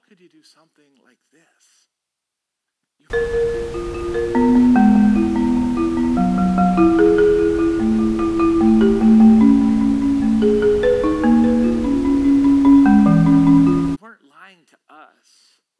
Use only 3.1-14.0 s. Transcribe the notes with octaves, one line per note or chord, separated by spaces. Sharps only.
A#4
A#4
F4
F4
F4
A#4
B3
B3
G#3
G#3
E4
B3
B3
E4
B3
F#3
F#3
F#3
E4
G#4
G#4
E4
E4
A3
E4
E4
E4
A3
G4
A3
A3
C#4
A3
C#4
C#4
A3
G#4
G#4
B4
D#4
A#3
B4
F4
C#4
C#4
C#4
C#4
C#4
G#3
E3
C#4
C#4
F4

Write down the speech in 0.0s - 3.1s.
could you do something like this? You